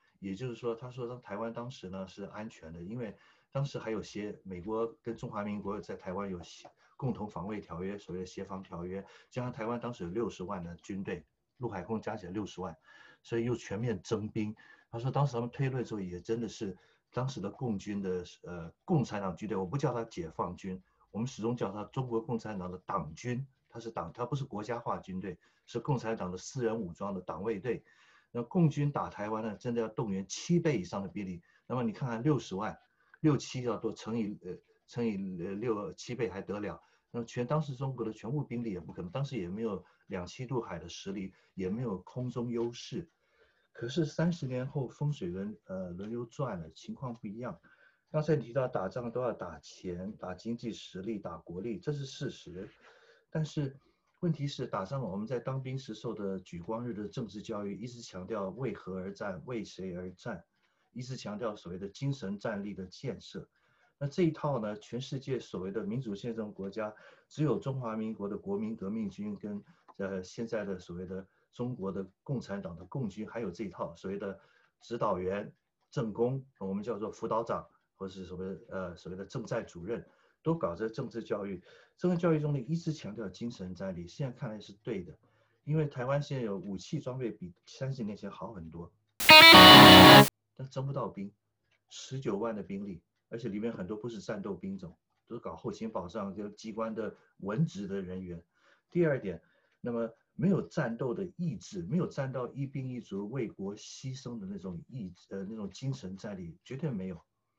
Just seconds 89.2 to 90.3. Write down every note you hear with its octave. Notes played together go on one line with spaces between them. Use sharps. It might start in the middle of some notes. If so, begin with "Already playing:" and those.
D#4
E4
F#2 D#4 F#4
C#3 G#3
F#2
C#3 G#3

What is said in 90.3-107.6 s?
但征不到兵，十九万的兵力。而且里面很多不是战斗兵种，都是搞后勤保障跟机关的文职的人员。第二点，那么没有战斗的意志，没有战到一兵一卒为国牺牲的那种意志，呃，那种精神战力绝对没有。